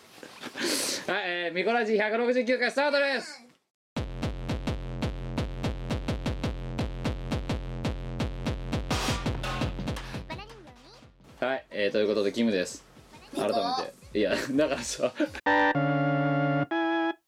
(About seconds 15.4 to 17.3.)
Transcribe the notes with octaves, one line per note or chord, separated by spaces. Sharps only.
D4 B4 G5 A5 A#5
D3 C#4 F5
E4 G#5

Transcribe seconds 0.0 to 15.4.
はい、えー、ミコラジ169回スタートです。はい、えー、ということでキムです。改めて。いやだからさ